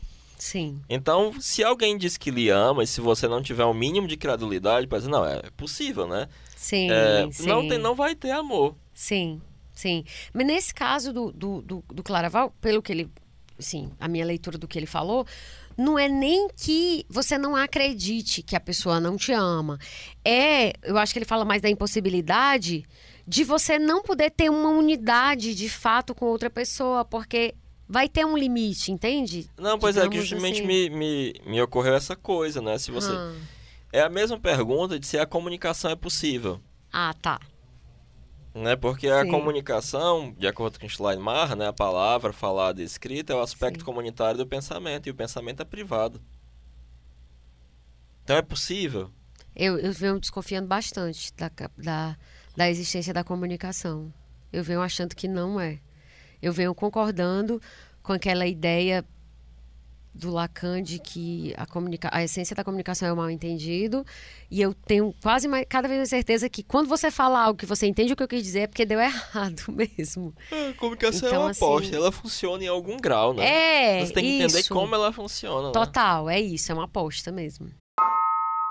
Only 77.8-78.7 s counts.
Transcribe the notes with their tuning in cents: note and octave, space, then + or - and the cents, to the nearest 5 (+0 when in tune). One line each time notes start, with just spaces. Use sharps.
A5 +45 C6 +30 D#6 +35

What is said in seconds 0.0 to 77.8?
Sim. Então, se alguém diz que lhe ama e se você não tiver um mínimo de credulidade, pode dizer, não, é possível, né? Sim. É, sim. não, tem, não vai ter amor. Sim, sim. Mas nesse caso do, do, do, do Claraval, pelo que ele. Sim, a minha leitura do que ele falou, não é nem que você não acredite que a pessoa não te ama. É, eu acho que ele fala mais da impossibilidade de você não poder ter uma unidade de fato com outra pessoa, porque vai ter um limite, entende? Não, pois é, que Digamos justamente assim. me, me, me ocorreu essa coisa, né? Se você... Ah. É a mesma pergunta de se a comunicação é possível. Ah, tá. Né? Porque a Sim. comunicação, de acordo com Schleiermacher, né, a palavra falada e escrita é o aspecto Sim. comunitário do pensamento, e o pensamento é privado. Então é possível? Eu, eu venho desconfiando bastante da, da, da existência da comunicação. Eu venho achando que não é. Eu venho concordando com aquela ideia do Lacan de que a, comunica a essência da comunicação é o mal entendido. E eu tenho quase mais, cada vez mais certeza que quando você fala algo que você entende o que eu quis dizer é porque deu errado mesmo. A comunicação Então, é uma aposta, assim- ela funciona em algum grau, né? É, Você tem que entender isso. como ela funciona, né? Total, é isso, é uma aposta mesmo.